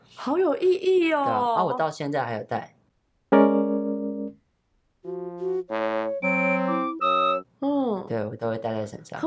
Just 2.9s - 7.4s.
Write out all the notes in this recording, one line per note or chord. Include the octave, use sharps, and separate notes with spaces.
G#3 C#4 A#4 D5
F3 F#4
F#4
A2 C#5
F#3 C4 C#5 D7
E4 D6
F#2 C#5 D#6 E6